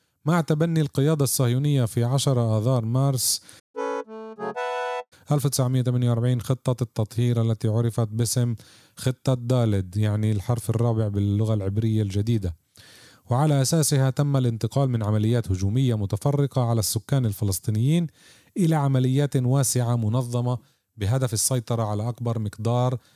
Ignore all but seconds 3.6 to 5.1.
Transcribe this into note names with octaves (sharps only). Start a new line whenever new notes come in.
C#4 A4 B4
A3
C#3 F#3 A3 G#4
B4 E5 F#5 A5